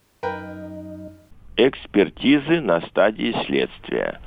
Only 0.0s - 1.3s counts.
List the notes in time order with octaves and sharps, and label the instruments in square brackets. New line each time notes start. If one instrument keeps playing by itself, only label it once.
[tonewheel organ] F#2 D#4 [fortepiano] A#4 B4 G5